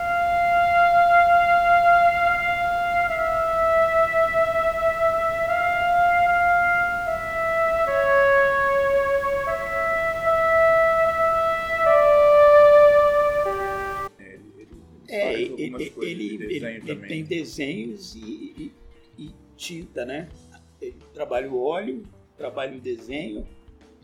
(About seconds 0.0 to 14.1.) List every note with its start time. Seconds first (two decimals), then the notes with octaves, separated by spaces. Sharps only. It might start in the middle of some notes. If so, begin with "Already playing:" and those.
Already playing: F5
2.30 F5
3.09 E5
5.49 F5
6.28 F5
7.08 E5
7.87 C#5
9.47 E5
10.27 E5
11.07 E5
11.86 D5
13.46 G4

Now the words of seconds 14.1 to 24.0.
É, ele, é, ele, ele, ele, tem desenhos e, e, e, tinta, né? Ele trabalha o óleo, trabalha o desenho,